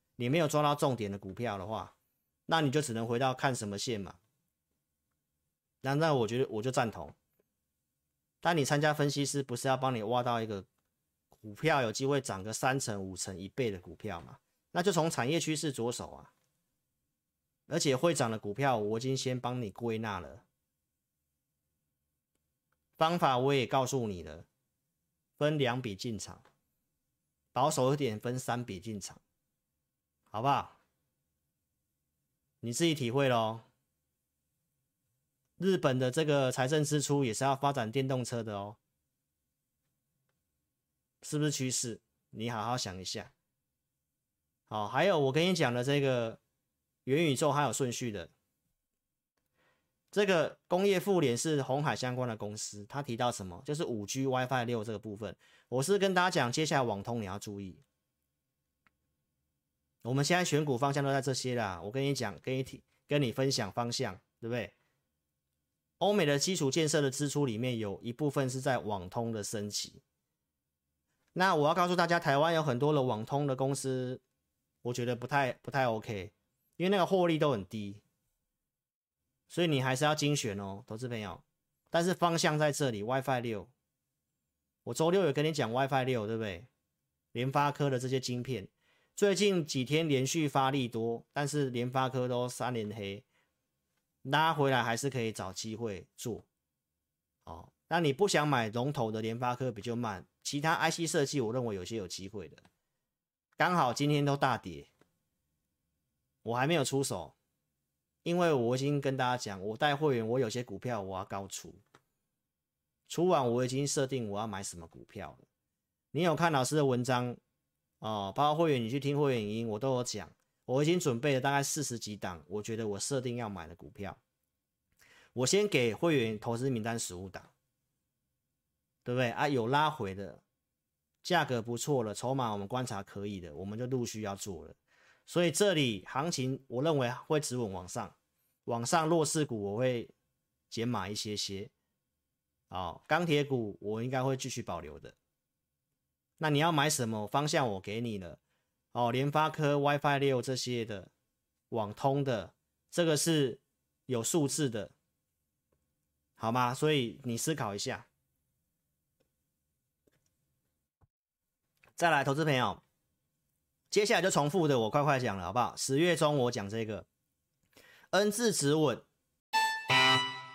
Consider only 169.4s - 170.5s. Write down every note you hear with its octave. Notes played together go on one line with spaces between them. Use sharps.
A5
C3 B5